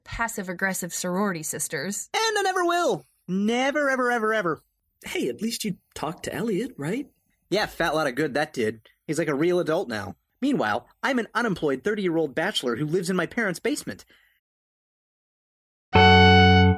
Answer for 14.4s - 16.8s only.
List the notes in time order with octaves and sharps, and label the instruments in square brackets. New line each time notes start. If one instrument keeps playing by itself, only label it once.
[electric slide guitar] F#2 A4 [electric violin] F#5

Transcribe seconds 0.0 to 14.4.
passive aggressive sorority sisters. And I never will. Never, ever, ever, ever. Hey, at least you talked to Elliot, right? Yeah, fat lot of good that did. He's like a real adult now. Meanwhile, I'm an unemployed 30 year old bachelor who lives in my parents' basement.